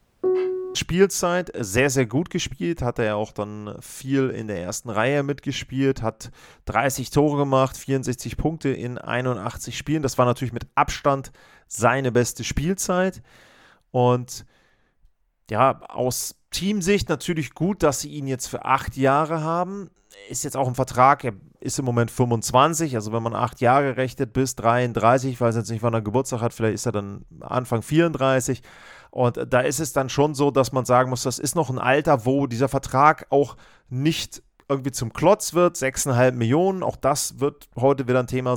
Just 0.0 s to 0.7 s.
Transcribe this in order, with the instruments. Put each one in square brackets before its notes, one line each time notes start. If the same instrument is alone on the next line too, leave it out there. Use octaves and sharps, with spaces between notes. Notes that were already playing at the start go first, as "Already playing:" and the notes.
[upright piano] F#4